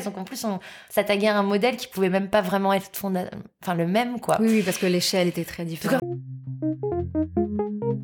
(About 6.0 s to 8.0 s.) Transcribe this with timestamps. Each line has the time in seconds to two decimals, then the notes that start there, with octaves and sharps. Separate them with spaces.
6.02 C3 F4
6.47 C3
6.62 D#4
6.83 G#4
6.92 F2 F4
7.15 D#4
7.37 G#3 F4
7.59 G#4
7.82 C3 A#4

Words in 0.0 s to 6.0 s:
Donc en plus, on s'attaquait à un modèle qui pouvait même pas vraiment être enfin le même quoi. Oui, oui parce que l'échelle était très différente.